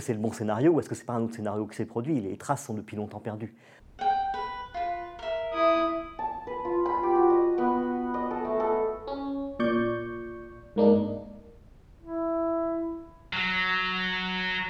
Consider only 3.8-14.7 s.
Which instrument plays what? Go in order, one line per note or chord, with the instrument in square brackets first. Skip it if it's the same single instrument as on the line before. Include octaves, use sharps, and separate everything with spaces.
[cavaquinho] F#5 G5
B4
F4 B4
A#4 E5
[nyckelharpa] E4 D#6
[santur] A5
B4
F4
B5
G4
F#4
D#5
B3
D#5
A4
A3
A4
[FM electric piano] C#4
A#2 D5 C#6 G6
G#2 A#3 D4 D#4
[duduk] E4
[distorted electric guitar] F#3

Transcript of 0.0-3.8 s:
c'est le bon scénario ou est-ce que c'est pas un autre scénario qui s'est produit? Les traces sont depuis longtemps perdues.